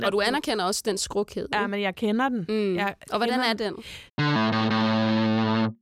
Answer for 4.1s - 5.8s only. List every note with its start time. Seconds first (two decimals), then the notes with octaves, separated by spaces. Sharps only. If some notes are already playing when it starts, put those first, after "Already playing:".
4.19 D3
4.36 A2
4.52 A2
4.70 A2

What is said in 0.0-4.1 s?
Og du anerkender også den skrukhed. Ja, men jeg kender den. Mm. Jeg og hvordan kender er den.